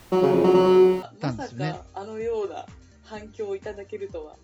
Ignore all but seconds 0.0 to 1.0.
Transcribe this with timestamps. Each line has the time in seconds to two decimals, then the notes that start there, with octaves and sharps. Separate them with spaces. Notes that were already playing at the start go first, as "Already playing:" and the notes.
0.12 F#3
0.22 C#3
0.33 F2
0.44 F#3
0.54 F#3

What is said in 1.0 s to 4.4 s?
たんですよねか。あのような反響をいただけるとは。